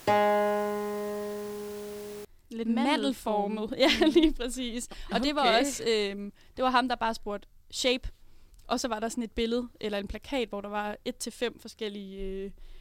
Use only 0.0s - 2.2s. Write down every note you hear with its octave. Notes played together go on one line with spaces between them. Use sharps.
G#3